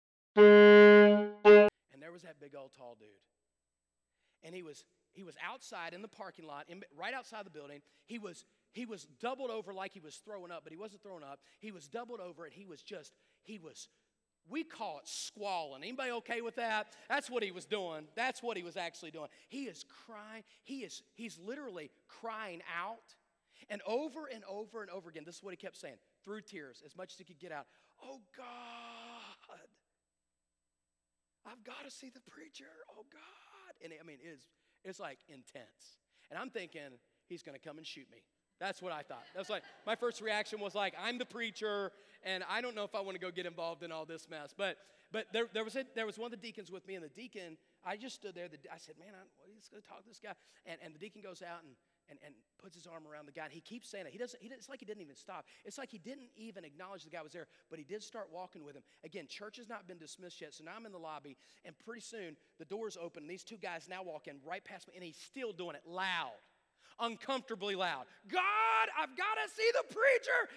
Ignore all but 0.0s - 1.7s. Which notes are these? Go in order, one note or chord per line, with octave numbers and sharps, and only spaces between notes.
G#3
G#3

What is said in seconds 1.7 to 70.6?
and there was that big old tall dude. And he was he was outside in the parking lot in, right outside the building he was he was doubled over like he was throwing up but he wasn't throwing up he was doubled over and he was just he was we call it squalling. Anybody okay with that? That's what he was doing. That's what he was actually doing. He is crying. He is he's literally crying out. And over and over and over again, this is what he kept saying through tears, as much as he could get out. Oh God, I've got to see the preacher. Oh God. And I mean, it's, it's like intense. And I'm thinking, he's to come and shoot me. That's what I thought. That's like my first reaction was like, I'm the preacher, and I don't know if I want to go get involved in all this mess. But but there, there was a, there was one of the deacons with me, and the deacon, I just stood there. The, I said, man, I'm just to talk to this guy. And, and the deacon goes out and, and, and puts his arm around the guy. And he keeps saying it. He doesn't, he, it's like he didn't even stop. It's like he didn't even acknowledge the guy was there, but he did start walking with him. Again, church has not been dismissed yet. So now I'm in the lobby, and pretty soon the doors open. And these two guys now walk in right past me, and he's still doing it loud uncomfortably loud. God, I've got to see the preacher.